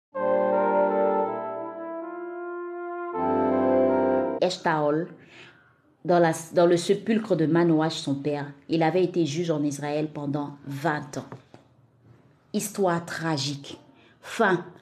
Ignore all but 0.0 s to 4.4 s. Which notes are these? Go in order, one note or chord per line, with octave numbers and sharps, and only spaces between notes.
A#2 G3 D4 C5
A#4
A4
E4
E4
F4
G2 F3 C4 E4 A4
C5
A#4